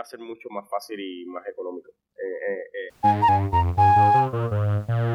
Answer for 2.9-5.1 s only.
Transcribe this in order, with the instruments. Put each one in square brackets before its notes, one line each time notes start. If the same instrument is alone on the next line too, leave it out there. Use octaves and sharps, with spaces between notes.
[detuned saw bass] G#2 [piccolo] G#5
[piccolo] A#5
[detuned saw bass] G2 [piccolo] G#5
[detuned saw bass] F2 [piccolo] A#5
[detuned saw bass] G2 [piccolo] G#5
[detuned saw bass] G#2
C3
A#2
G#2
A#2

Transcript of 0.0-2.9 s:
va a ser mucho más fácil y más económico. Eh, eh, eh,